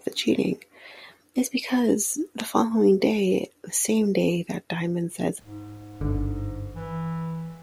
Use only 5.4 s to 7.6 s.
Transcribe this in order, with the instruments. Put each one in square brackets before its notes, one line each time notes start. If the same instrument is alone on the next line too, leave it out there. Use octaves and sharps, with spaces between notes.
[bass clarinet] G#2
[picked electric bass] G1 D3
[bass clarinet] E3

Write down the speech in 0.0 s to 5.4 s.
the cheating is because the following day, the same day that Diamond says,